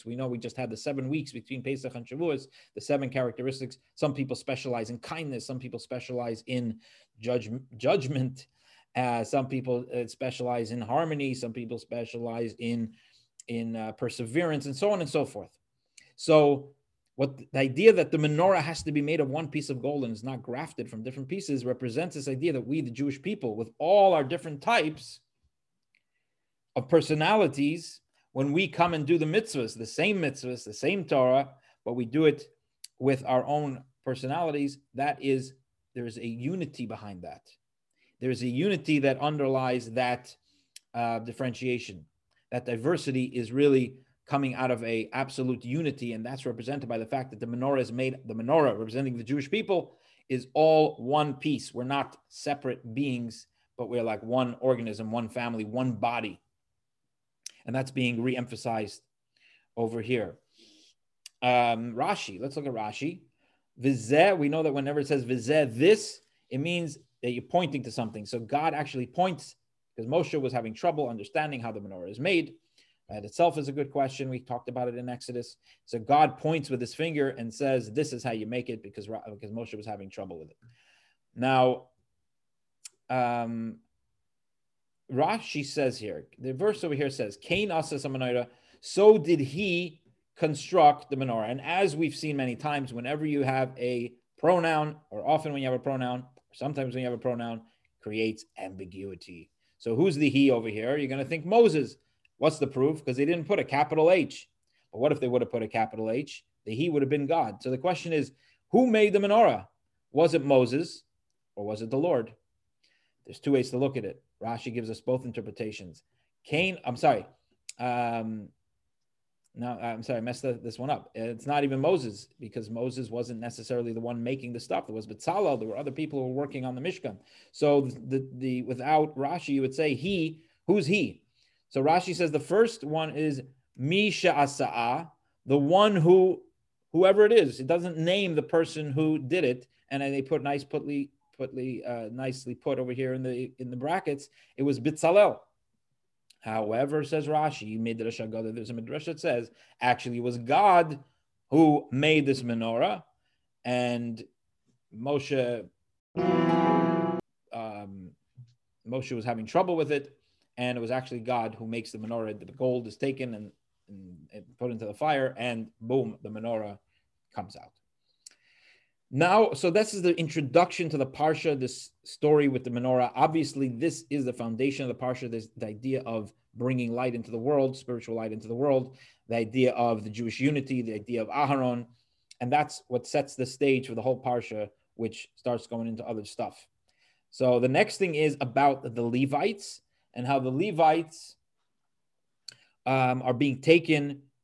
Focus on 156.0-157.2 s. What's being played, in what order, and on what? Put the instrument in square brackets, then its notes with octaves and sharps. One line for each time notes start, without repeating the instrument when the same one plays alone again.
[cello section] B2 C4 [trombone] E3 [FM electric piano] F#3 F4
[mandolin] G#4 G5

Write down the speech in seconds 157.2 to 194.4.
um, Moshe was having trouble with it, and it was actually God who makes the menorah. The gold is taken and, and, put into the fire, and boom, the menorah comes out. Now, so this is the introduction to the parsha, this story with the menorah. Obviously, this is the foundation of the parsha. This the idea of bringing light into the world, spiritual light into the world, the idea of the Jewish unity, the idea of Aharon, and that's what sets the stage for the whole parsha, which starts going into other stuff. So the next thing is about the Levites and how the Levites um, are being taken